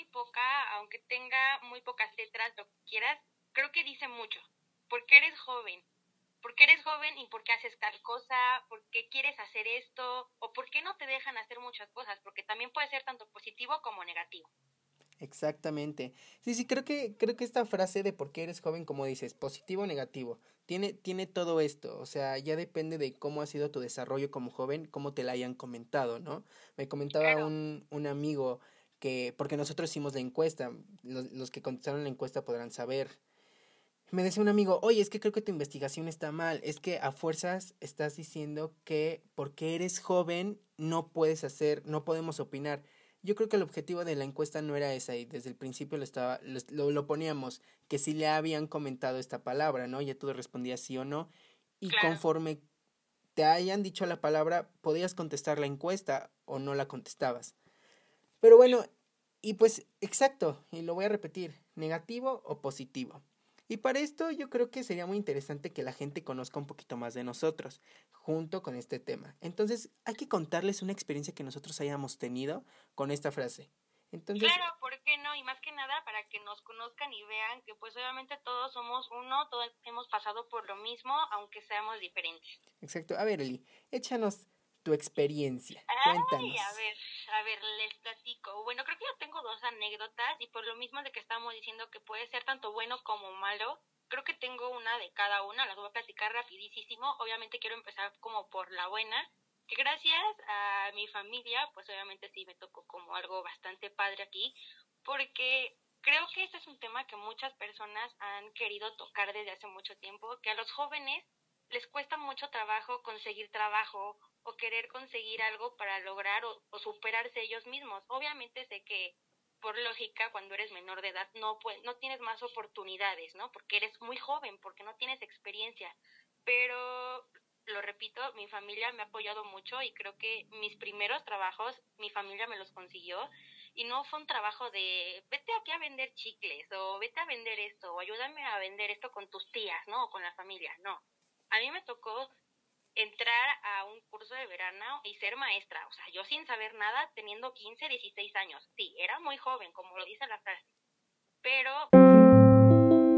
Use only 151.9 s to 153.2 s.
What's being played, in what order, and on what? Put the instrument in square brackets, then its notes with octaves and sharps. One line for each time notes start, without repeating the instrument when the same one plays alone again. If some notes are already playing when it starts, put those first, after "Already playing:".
[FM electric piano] F#3 [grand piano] C4
[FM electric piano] A3
A2
A2
E4
E4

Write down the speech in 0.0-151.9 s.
poca, aunque tenga muy pocas letras, lo que quieras, creo que dice mucho. ¿Por qué eres joven? ¿Por qué eres joven y por qué haces tal cosa? ¿Por qué quieres hacer esto? ¿O por qué no te dejan hacer muchas cosas? Porque también puede ser tanto positivo como negativo. Exactamente. Sí, sí, creo que, creo que esta frase de por qué eres joven, como dices, positivo o negativo, tiene, tiene todo esto. O sea, ya depende de cómo ha sido tu desarrollo como joven, cómo te la hayan comentado, ¿no? Me comentaba Claro. un, un amigo que, porque nosotros hicimos la encuesta, los, los que contestaron la encuesta podrán saber. Me decía un amigo, oye, es que creo que tu investigación está mal, es que a fuerzas estás diciendo que porque eres joven no puedes hacer, no podemos opinar. Yo creo que el objetivo de la encuesta no era esa y desde el principio lo estaba lo, lo, poníamos que si le habían comentado esta palabra, ¿no? Ya tú respondías sí o no y Claro. conforme te hayan dicho la palabra podías contestar la encuesta o no la contestabas. Pero bueno, y pues exacto, y lo voy a repetir, negativo o positivo. Y para esto yo creo que sería muy interesante que la gente conozca un poquito más de nosotros, junto con este tema. Entonces hay que contarles una experiencia que nosotros hayamos tenido con esta frase. Entonces, Claro, ¿por qué no? Y más que nada para que nos conozcan y vean que pues obviamente todos somos uno, todos hemos pasado por lo mismo, aunque seamos diferentes. exacto. A ver, Eli, échanos tu experiencia. Ay, Cuéntanos. a ver, a ver, les platico. Bueno, creo que yo tengo dos anécdotas y por lo mismo de que estamos diciendo que puede ser tanto bueno como malo, creo que tengo una de cada una, las voy a platicar rapidísimo. Obviamente quiero empezar como por la buena, que gracias a mi familia, pues obviamente sí me tocó como algo bastante padre aquí, porque creo que este es un tema que muchas personas han querido tocar desde hace mucho tiempo, que a los jóvenes les cuesta mucho trabajo conseguir trabajo o querer conseguir algo para lograr o, o, superarse ellos mismos. Obviamente sé que por lógica cuando eres menor de edad no pues, no tienes más oportunidades, ¿no? Porque eres muy joven, porque no tienes experiencia. Pero lo repito, mi familia me ha apoyado mucho y creo que mis primeros trabajos mi familia me los consiguió y no fue un trabajo de vete aquí a vender chicles o vete a vender esto o ayúdame a vender esto con tus tías, ¿no? O con la familia, no. A mí me tocó entrar a un curso de verano y ser maestra, o sea, yo sin saber nada, teniendo 15, 16 años. Sí, era muy joven, como lo dice la frase. Pero